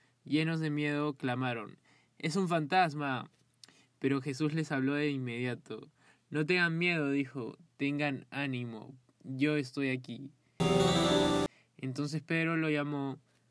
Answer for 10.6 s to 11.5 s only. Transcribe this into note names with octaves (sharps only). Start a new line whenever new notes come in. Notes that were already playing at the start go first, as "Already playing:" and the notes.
Already playing: E2 C3 F#3
F#4
G4
E4
D4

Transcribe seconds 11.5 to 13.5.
Entonces Pedro lo llamó,